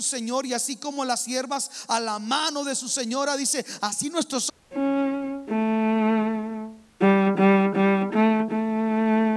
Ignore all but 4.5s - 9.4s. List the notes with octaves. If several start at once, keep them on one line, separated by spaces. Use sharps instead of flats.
C#4
A3
G3
G3
G3
A3
A3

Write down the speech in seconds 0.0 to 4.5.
Señor y así como las siervas a la mano de su Señora, dice, así nuestros